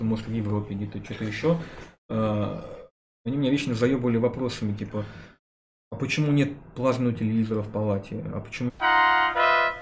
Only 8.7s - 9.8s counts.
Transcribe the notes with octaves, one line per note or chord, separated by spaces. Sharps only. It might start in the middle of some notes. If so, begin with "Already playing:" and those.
D#4 F4 F#5 A#5 C6
F4 B4 C5 D#5 E5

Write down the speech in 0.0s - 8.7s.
может, в Европе, где-то что-то еще, Э, они меня вечно заебывали вопросами, типа, почему нет плазменного телевизора в палате? А почему